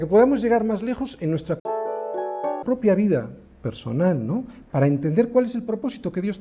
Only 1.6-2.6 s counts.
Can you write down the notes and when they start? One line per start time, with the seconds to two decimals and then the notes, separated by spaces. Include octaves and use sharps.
1.65 A3 G#4 A4 E5
1.85 B4 D5
2.14 F#4 G#5
2.43 D4 C#5 G5